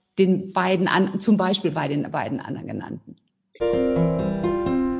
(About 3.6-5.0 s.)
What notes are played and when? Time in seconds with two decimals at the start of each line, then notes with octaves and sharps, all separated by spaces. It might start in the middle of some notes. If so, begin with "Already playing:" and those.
Already playing: F4 A#4 D5
3.73 C4
3.96 E3
4.19 G3
4.43 F4
4.66 C4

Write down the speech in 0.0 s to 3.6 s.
den beiden, zum Beispiel bei den beiden anderen genannten?